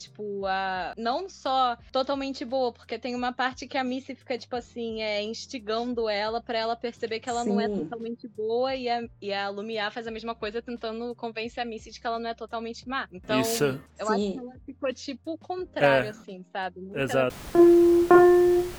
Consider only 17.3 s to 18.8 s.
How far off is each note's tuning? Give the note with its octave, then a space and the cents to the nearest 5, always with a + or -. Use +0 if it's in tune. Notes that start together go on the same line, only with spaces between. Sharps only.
F4 -25
F4 +25